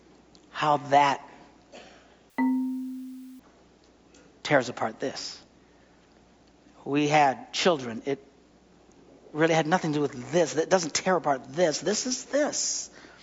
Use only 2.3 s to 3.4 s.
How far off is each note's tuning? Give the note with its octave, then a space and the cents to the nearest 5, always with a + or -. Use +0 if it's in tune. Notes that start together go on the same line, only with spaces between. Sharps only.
C4 -25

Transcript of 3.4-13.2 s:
tears apart this. We had children. It really had nothing to do with this. It doesn't tear apart this. This is this.